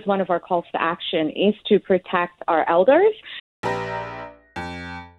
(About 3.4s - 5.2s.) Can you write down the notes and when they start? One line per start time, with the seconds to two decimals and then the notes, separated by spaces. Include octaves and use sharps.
3.63 A#1 G4 B4 A#5 A#6
4.56 F2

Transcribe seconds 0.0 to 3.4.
one of our calls to action is to protect our elders,